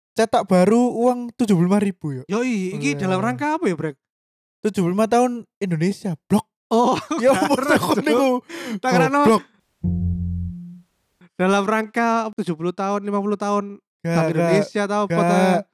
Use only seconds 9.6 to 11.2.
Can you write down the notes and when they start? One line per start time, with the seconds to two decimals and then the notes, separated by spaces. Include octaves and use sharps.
9.83 F1 F3
10.00 F1
10.16 F1